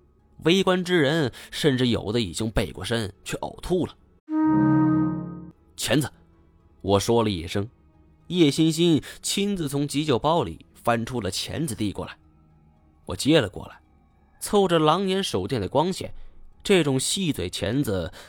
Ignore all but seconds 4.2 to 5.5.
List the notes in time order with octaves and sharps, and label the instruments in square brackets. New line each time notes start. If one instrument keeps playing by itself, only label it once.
[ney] D#4
[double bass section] D#2 C#3 F3 G#3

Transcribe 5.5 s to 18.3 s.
钳子，我说了一声。叶欣欣亲自从急救包里翻出了钳子递过来，我接了过来，凑着狼眼手电的光线，这种细嘴钳子